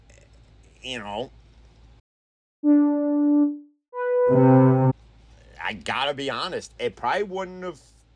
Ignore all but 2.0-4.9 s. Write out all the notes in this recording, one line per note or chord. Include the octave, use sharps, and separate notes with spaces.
D4
B4
C3